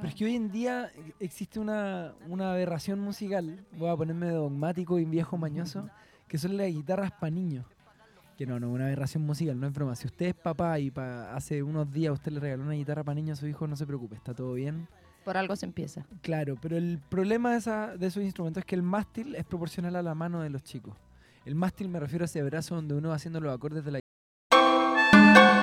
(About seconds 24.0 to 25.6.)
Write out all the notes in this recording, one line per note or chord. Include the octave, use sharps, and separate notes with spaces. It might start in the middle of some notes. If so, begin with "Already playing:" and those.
E3 C4 C#6
A5
G#3 D4
C5 F#5 C#6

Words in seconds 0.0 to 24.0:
Pero es que hoy en día existe una, una aberración musical, voy a ponerme dogmático y viejo mañoso, que son las guitarras para niños. Que no, no, una aberración musical, no es broma. Si usted es papá y hace unos días usted le regaló una guitarra para niños a su hijo, no se preocupe, está todo bien. Por algo se empieza. Claro, pero el problema de, esa, de esos instrumentos es que el mástil es proporcional a la mano de los chicos. El mástil me refiero a ese brazo donde uno va haciendo los acordes de la